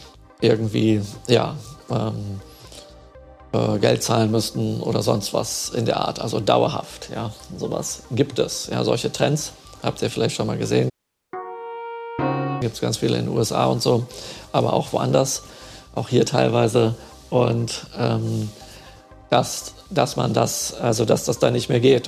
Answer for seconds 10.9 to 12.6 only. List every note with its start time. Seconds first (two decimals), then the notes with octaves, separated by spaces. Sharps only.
11.33 F#4 A#4
12.19 C#3 C4 D#4 F4 F#4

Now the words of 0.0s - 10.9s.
irgendwie ja, ähm, äh, Geld zahlen müssten oder sonst was in der Art. Also dauerhaft. Ja, sowas gibt es. Ja, solche Trends habt ihr vielleicht schon mal gesehen.